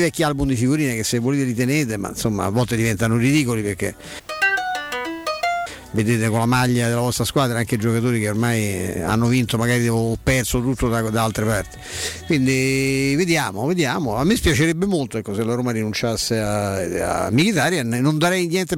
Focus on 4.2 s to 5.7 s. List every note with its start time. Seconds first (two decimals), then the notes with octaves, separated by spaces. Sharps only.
4.29 D#5
4.42 G4
4.57 F#5
4.75 D4
4.92 B3
5.05 E4
5.27 D#5
5.43 F5